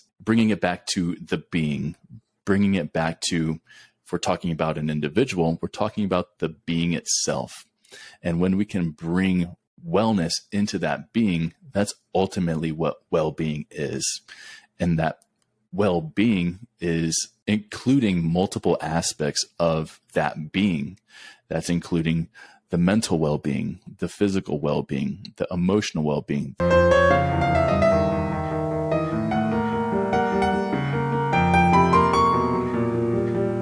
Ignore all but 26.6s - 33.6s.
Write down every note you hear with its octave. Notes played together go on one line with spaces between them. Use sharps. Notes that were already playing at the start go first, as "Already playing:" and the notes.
Already playing: F2 C5
F2 C5
F2 C#5
C#3 F5
E2
F5
E2 E5
G2 D#5
E5
D#3
D#3
D#3
D#3
D#3
E3 D#5
A2
A2 F#5
A#3
A#3
G3
A#3 F#5
G3
F#5
G3
C#3
A#3
A#3
F2 G5
F2 G5
C3 B5
A#3 C6
A#3 C#6
B2
F#3
A#2
A#2
G3
G3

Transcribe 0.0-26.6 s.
bringing it back to the being bringing it back to if we're talking about an individual we're talking about the being itself. And when we can bring wellness into that being, that's ultimately what well being is. And that well being is including multiple aspects of that being. That's including the mental well being, the physical well being, the emotional well being.